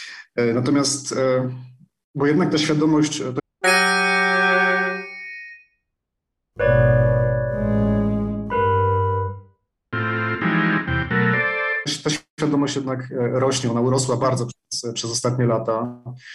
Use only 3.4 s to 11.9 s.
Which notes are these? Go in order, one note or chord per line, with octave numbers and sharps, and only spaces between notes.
F#3 G4 A#6 C#7 D#7
G#1 B2 B4 C#5 D5
A1 G#3
G2 A#4 B4 B5
A2 C4 F4
E3 F3 G3 G#3 C4 D#4
E2 C3 G5
B2 F#3 A3 A#4
A4 C5 D5